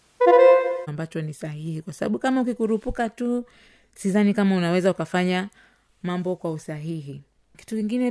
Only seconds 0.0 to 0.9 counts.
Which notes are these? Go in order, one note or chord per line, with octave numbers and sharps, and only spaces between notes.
B4
F4
B4
C5